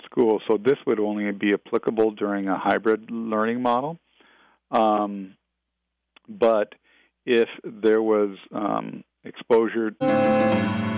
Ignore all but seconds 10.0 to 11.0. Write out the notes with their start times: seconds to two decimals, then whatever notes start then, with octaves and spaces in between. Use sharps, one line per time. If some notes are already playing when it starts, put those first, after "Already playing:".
Already playing: D3 C4
10.08 A2
10.24 A2
10.40 A2
10.52 G2
10.64 A2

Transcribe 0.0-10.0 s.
school. So this would only be applicable during a hybrid learning model. Um, but if there was um, exposure